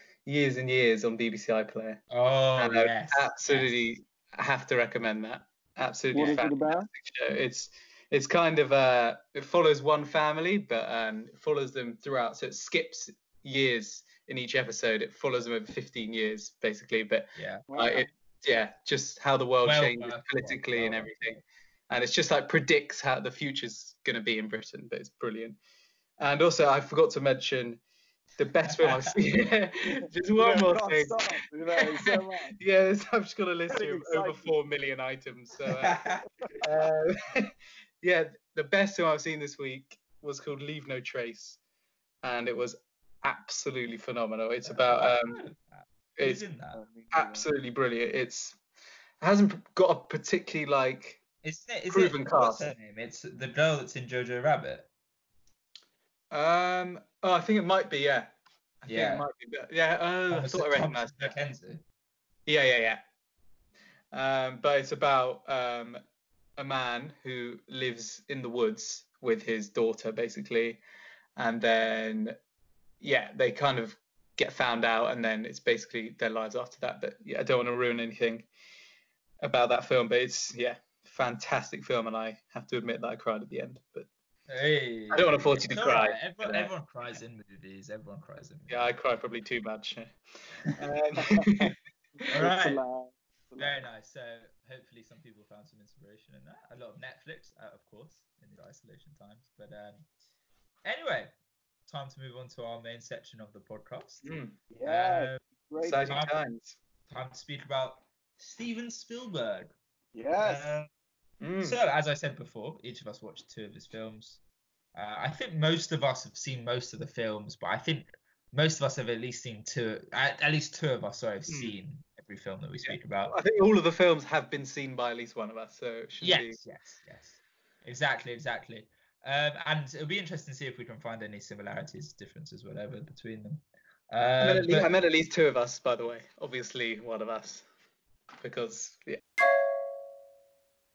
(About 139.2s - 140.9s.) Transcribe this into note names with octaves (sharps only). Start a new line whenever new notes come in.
C#5 E5 F5 C#6 G#6 C7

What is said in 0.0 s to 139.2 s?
Years and Years on BBC iPlayer. Oh, and I yes. Absolutely have to recommend that. Absolutely What is it fantastic about? show. It's it's kind of uh it follows one family, but um it follows them throughout. So it skips years in each episode. It follows them over 15 years basically, but Yeah. uh, it, yeah, just how the world Well changes worth politically watch, and everything. And it's just like predicts how the future's going to be in Britain, but it's brilliant. And also, I forgot to mention the best film I've seen. just one Yeah, more thing. stop, you know, so. Yeah, I've just got a list of over four million items. So, uh, uh, yeah, the best film I've seen this week was called Leave No Trace, and it was absolutely phenomenal. It's about um, it's in that? Absolutely brilliant. It's it hasn't got a particularly like Is it, is Proven it, what's cast. her name? It's the girl that's in Jojo Rabbit. Um oh I think it might be yeah. I think Yeah. it might be but- yeah. Oh, I thought I recognised. Thomasin McKenzie. Yeah, yeah, yeah. Um, but it's about um, a man who lives in the woods with his daughter, basically, and then yeah, they kind of get found out, and then it's basically their lives after that. But yeah, I don't want to ruin anything about that film, but it's yeah, fantastic film, and I have to admit that I cried at the end. But Hey. I don't wanna force you to cry. alright, Everyone, Yeah. everyone cries in movies. Everyone cries in movies. yeah, I cry probably too much. yeah. Um, Alright. allowed, it's Very nice. So hopefully some people found some inspiration in that. A lot of Netflix, uh, of course, in the isolation times. But um, anyway, time to move on to our main section of the podcast. mm, Yeah, great. exciting time. times. time to speak about Steven Spielberg. Yes. Uh, Mm. So, as I said before, each of us watched two of his films. Uh, I think most of us have seen most of the films, but I think most of us have at least seen two. At, at least two of us, sorry, have Hmm. seen every film that we speak about. I think all of the films have been seen by at least one of us, so it should be. Yes, yes, yes. Exactly, exactly. Um, and it'll be interesting to see if we can find any similarities, differences, whatever between them. I, meant Um, at least, but- I meant at least two of us, by the way. Obviously, one of us, because yeah.